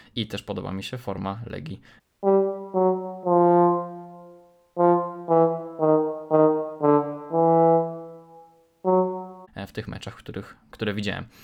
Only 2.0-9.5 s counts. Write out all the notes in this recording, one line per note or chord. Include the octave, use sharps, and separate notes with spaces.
G3
F#3
F3
F3
E3
D#3
D#3
D3
E3
F#3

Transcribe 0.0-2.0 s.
i też podoba mi się forma Legii